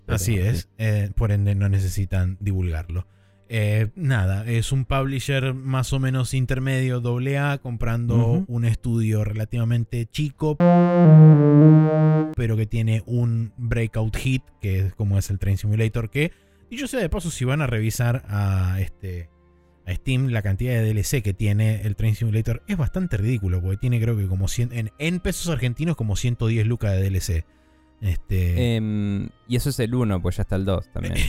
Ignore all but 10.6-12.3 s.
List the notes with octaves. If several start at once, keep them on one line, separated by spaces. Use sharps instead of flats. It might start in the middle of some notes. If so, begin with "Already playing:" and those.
Already playing: F3
D#3
D3
D#3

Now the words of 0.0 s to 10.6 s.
Así sí. es, eh, por ende no necesitan divulgarlo. Eh, nada, es un publisher más o menos intermedio AA comprando un estudio relativamente chico,